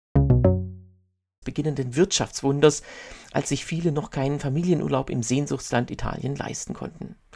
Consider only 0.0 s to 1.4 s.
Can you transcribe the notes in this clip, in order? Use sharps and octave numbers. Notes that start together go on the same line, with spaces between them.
C#2 C#3
B1 B2
F#2 F#3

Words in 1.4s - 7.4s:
beginnenden Wirtschaftswunders, als sich viele noch keinen Familienurlaub im Sehnsuchtsland Italien leisten konnten.